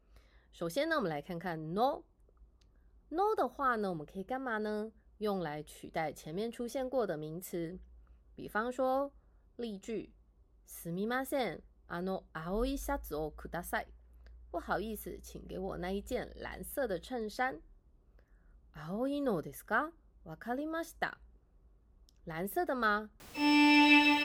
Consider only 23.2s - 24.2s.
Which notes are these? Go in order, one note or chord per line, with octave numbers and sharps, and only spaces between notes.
D4 E7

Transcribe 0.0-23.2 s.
首先呢，我们来看看 no。no 的话呢，我们可以干嘛呢？用来取代前面出现过的名词，比方说例句：すみません、あの青いシャツをください。不好意思，请给我那一件蓝色的衬衫。青いのですか？わかりました。蓝色的吗？